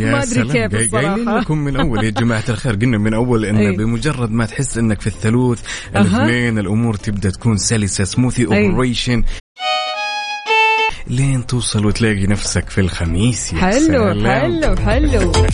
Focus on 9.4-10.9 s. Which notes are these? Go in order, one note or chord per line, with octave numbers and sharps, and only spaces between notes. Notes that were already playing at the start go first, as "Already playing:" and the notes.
D#5 F#5
G#5
A4